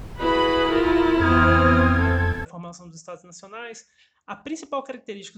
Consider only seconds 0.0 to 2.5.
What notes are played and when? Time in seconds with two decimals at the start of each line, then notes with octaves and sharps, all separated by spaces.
0.20 E4 F#4 G#4 B4 B5
0.73 F4 A#4
1.20 F2 E3 B3 C4 D#6 F6 G#6
1.99 A4